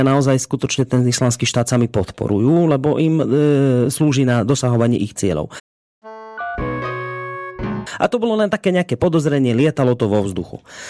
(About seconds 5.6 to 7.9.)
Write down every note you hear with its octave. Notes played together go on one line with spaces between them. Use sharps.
A3
F5 D6 F#6
B2 G#3 B3 D#4 B4 C#5
F#4 C5 D#5 D#6
C#2 A#2 D3 F#3 G#3 A3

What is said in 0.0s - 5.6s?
naozaj skutočne ten islamský štát sami podporujú, lebo im e, slúži na dosahovanie ich cieľov.